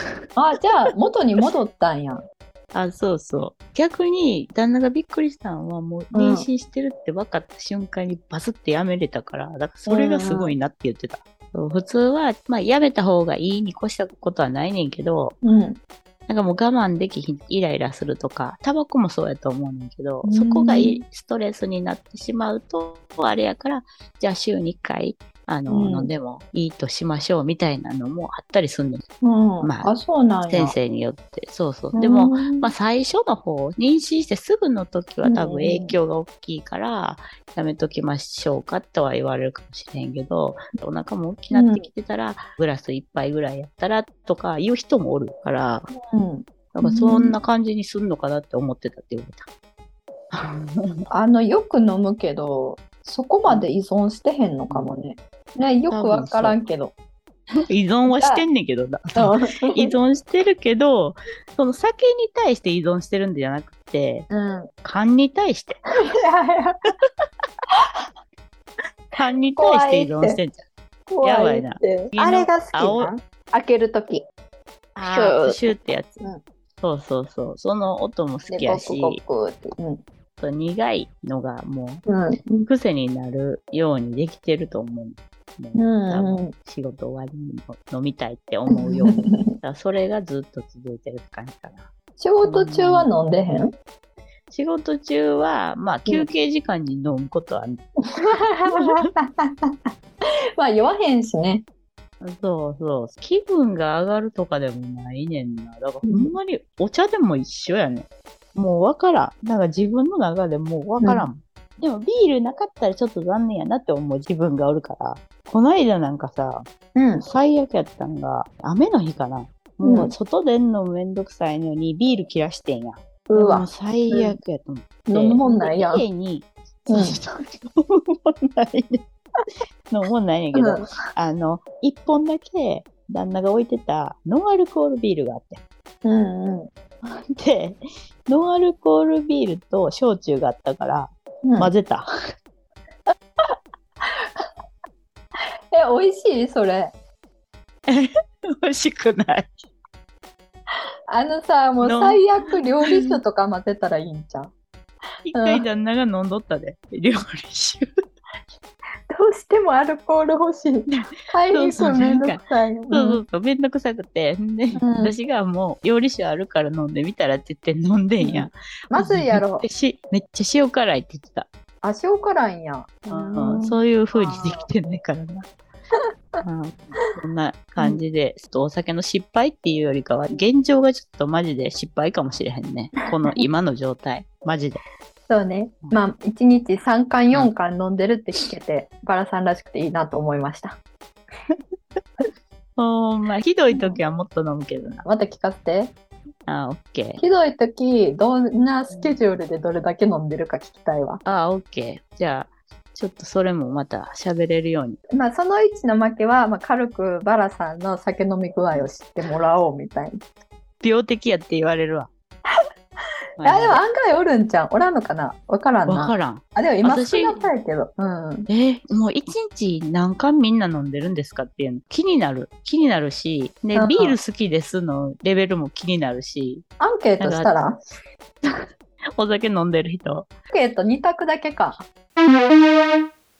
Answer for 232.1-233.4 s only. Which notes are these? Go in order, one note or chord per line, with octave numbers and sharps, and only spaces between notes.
E4
C4
B3
D#4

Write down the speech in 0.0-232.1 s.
あ、じゃあ、元に戻ったんや。あ、そうそう。逆に、旦那がびっくりしたのは、もううん妊娠してるって分かった瞬間にバスってやめれたから、だからそれがすごいなって言ってた。そう普通は、まあ、やめた方がいいに越したことはないねんけど、うん。なんかもう我慢できひん、イライラするとか、タバコもそうやと思うねんけどう、んそこがいストレスになってしまうと、あれやから、じゃあ週に1回、あの、うん飲んでもいいとしましょうみたいなのもあったりすんねん。うん。まああ、そうなんや。先生によって。そうそう。でも、うんまあ最初の方、妊娠してすぐの時は多分うん影響が大きいから、やめときましょうかとは言われるかもしれんけど、お腹も大きくなってきてたら、グラス一杯ぐらいやったらとか言う人もおるから、うん。なんかそんな感じにすんのかなって思ってたって言われた。あの、よく飲むけど、そこまで依存してへんのかもね。ね、よくわからんけど。依存はしてんねんけどな。依存してるけど、その酒に対して依存してるんじゃなくて、うん。勘に対して。勘に対して依存してんじゃん。怖やばいな。あれが好きな開けるとき。あシューってやつ。うんそうそうそう。その音も好で、きやし、ゴクゴクって。うん。と苦いのがもう癖になるようにできてると思う。多分仕事終わりにも飲みたいって思うように。だそれがずっと続いてるって感じかな。仕事中は飲んでへん？仕事中は、まあ休憩時間に飲むことは、まあ、酔わへんしね。そうそう。気分が上がるとかでもないねんな。だからほんまにお茶でも一緒やねん。もうわからん。なんか自分の中でもうわからん。でもビールなかったらちょっと残念やなって思う自分がおるから。こないだなんかさ、うん。最悪やったんが、雨の日かな。もう外出んのめんどくさいのにビール切らしてんや。もううわ。最悪やと思って。飲むもんないやん。家に、うん飲むもんないね。飲むもんないねんけど、うんあの、一本だけ旦那が置いてたノンアルコールビールがあって。うんうん。で、ノンアルコールビールと焼酎があったからうん混ぜた。え、美味しい？それ。美味しくない。あのさ、もうの最悪料理酒とか混ぜたらいいんじゃん。一回旦那が飲んどったで。料理酒。どうしてもアルコール欲しい。買いに行くめんどくさい。そうそうそう、めんどくさくて。で、うん私がもう料理酒あるから飲んでみたらって言って飲んでんや。まずいやろめっ。ちゃ塩辛いって言ってた。あ、塩辛いんや。うんそういう風にできてないからな。うんこんな感じで、ちょっとお酒の失敗っていうよりかは、現状がちょっとマジで失敗かもしれへんね。この今の状態。マジで。そうね。まあ、1日3缶4缶飲んでるって聞けて、バラさんらしくていいなと思いました。ほんま、ひどい時はもっと飲むけどな。また聞かせて。あ、オッケー。ひどい時、どんなスケジュールでどれだけ飲んでるか聞きたいわ。あ、オッケー。じゃあ、ちょっとそれもまた喋れるように。まあ、その1の負けは、まあ、軽くバラさんの酒飲み具合を知ってもらおうみたいな。病的やって言われるわ。いや、でも案外おるんちゃう？おらんのかな？わからんな。わからん。あ、でも今私少なかいけど。うん。えーもう一日何缶みんな飲んでるんですかっていうの気になる。気になるし、でうん、ビール好きですのレベルも気になるし、アンケートしたら？アンお酒飲んでる人。ケート2択だけか。